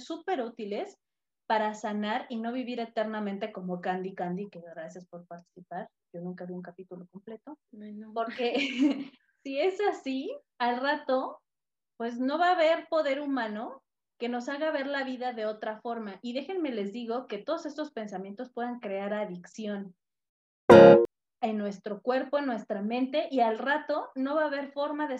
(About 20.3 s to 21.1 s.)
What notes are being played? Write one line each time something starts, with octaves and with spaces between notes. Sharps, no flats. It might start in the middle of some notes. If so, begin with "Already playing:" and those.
D#2 C#3 F3 G#3 F4 A#4